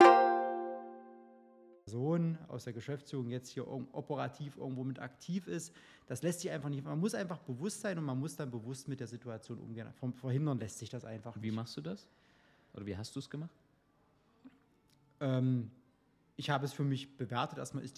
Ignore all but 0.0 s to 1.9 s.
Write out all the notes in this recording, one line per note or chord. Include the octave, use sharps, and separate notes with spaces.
A#3 F4 G4 C5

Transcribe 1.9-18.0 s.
Sohn aus der Geschäftsführung jetzt hier operativ irgendwo mit aktiv ist. Das lässt sich einfach nicht. Man muss einfach bewusst sein und man muss dann bewusst mit der Situation umgehen. Verhindern lässt sich das einfach nicht. Wie machst du das? Oder wie hast du es gemacht? Ähm, ich habe es für mich bewertet. Erstmal ist